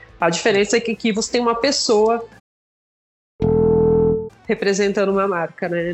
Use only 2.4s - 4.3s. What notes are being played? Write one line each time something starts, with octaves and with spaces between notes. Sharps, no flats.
E1 A4